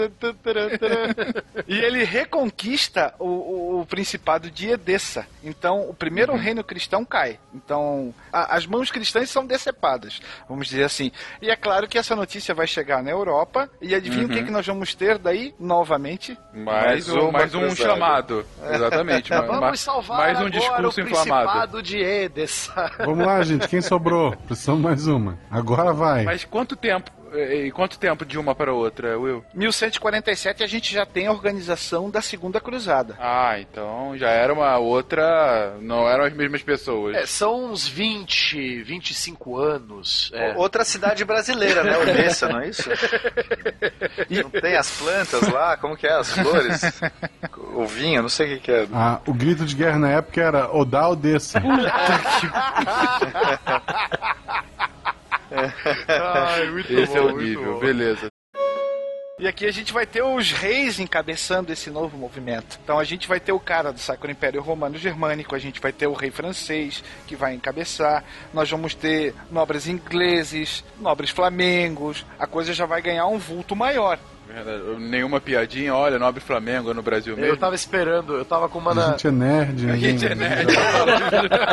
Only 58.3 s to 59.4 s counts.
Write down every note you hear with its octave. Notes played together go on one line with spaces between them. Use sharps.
C#5